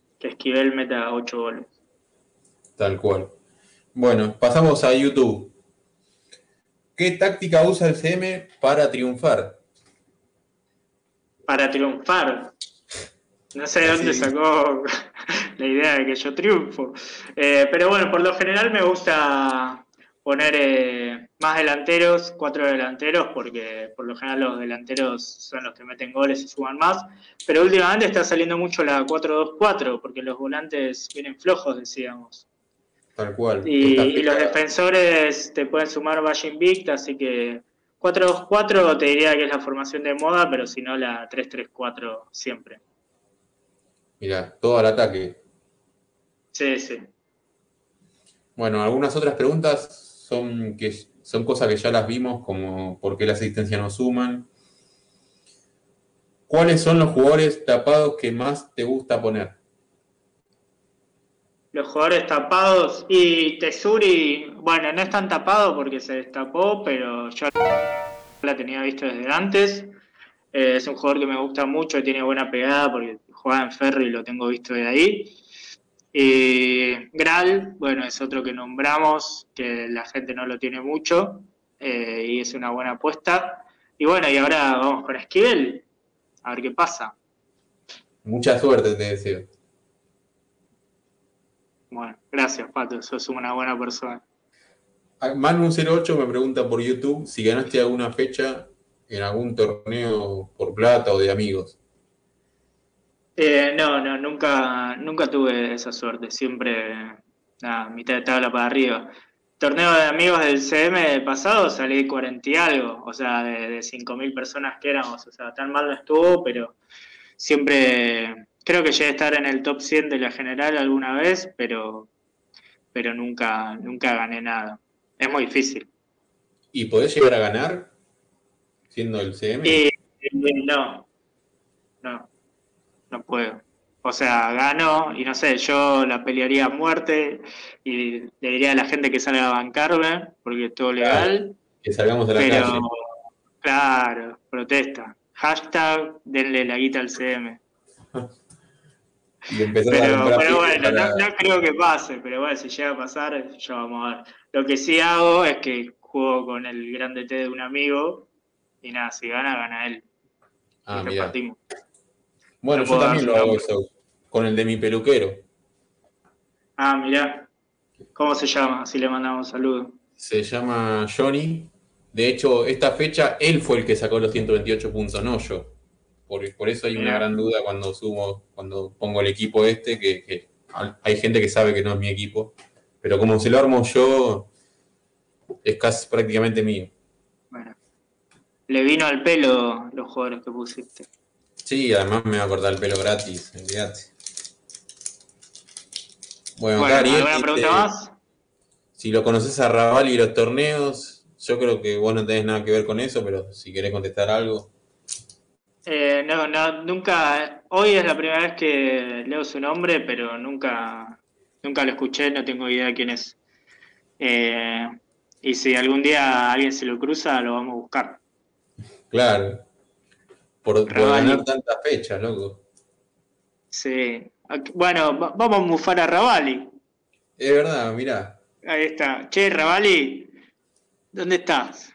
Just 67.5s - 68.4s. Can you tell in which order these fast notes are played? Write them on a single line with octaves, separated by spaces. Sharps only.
A#4 F#5 E5 D5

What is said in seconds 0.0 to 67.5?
Que Esquivel meta 8 goles. Tal cual. Bueno, pasamos a YouTube. ¿Qué táctica usa el CM para triunfar? Para triunfar. No sé de dónde sacó la idea de que yo triunfo. Eh, pero bueno, por lo general me gusta poner eh, más delanteros, cuatro delanteros, porque por lo general los delanteros son los que meten goles y suban más. Pero últimamente está saliendo mucho la 4-2-4, porque los volantes vienen flojos, decíamos. Tal cual. Y, los defensores te pueden sumar Valle Invicta, así que 4-2-4 te diría que es la formación de moda, pero si no la 3-3-4 siempre. Mira, todo al ataque. Sí, sí. Bueno, algunas otras preguntas son que son cosas que ya las vimos, como por qué la asistencia no suman. ¿Cuáles son los jugadores tapados que más te gusta poner? los jugadores tapados y Tesuri, bueno, no es tan tapado porque se destapó, pero yo